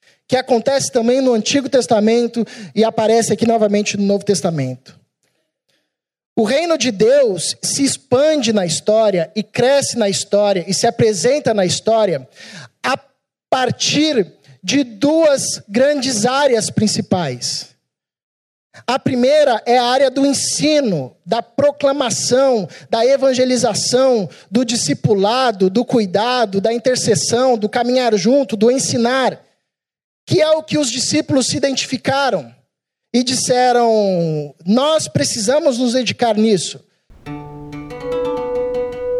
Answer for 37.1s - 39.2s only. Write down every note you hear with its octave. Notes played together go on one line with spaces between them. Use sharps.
D3
D3
B3
C#4
E4
D4
B3
B3
B3
B3